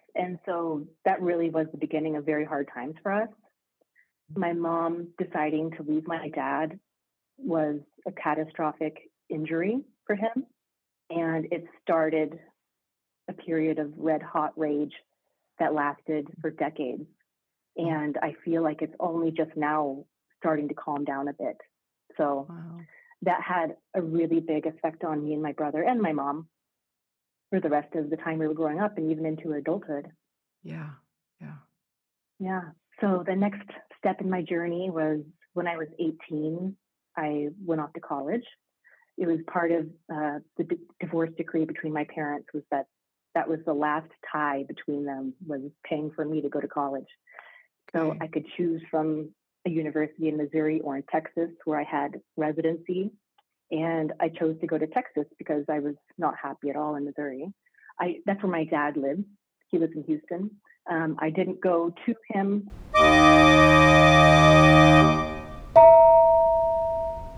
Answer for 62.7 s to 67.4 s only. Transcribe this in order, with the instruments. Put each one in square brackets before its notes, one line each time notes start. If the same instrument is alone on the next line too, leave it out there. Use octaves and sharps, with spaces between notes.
[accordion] D#2 D#5 D6
[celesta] E5 A#5